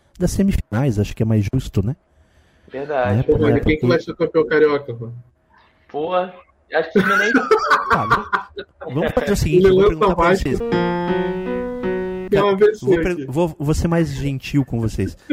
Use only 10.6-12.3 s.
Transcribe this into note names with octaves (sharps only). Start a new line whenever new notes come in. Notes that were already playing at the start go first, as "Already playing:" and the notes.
Already playing: A#3
F3
F#3
B3
F#3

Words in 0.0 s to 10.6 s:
das semifinais, acho que é mais justo, né? Verdade. É, Pô, mano, quem que vai ser campeão carioca, mano? Pô, acho que nem. Ah, vamos fazer o seguinte, eu vou perguntar pra vocês.